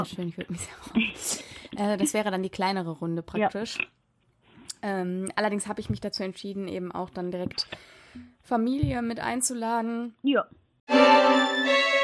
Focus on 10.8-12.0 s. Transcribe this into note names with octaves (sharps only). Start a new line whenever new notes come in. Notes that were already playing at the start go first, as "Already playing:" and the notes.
C4 C#4 G4 B4 D5 A5
A6
C#5 E5